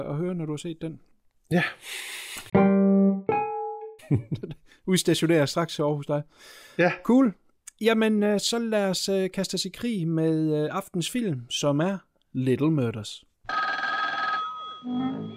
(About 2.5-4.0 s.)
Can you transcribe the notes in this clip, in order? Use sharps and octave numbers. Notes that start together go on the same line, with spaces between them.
G3 A#4 G5 C6
A4 G#5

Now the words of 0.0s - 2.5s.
at høre, når du har set den. Ja.